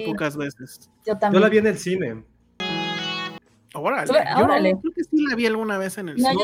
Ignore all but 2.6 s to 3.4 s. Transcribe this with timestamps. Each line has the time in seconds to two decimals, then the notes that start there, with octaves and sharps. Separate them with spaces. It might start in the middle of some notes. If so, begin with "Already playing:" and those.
Already playing: F#3 G#3 G#4
2.69 E3
2.99 F#4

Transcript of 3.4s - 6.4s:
Órale. Yo órale. creo que sí la vi alguna vez en el No, cine.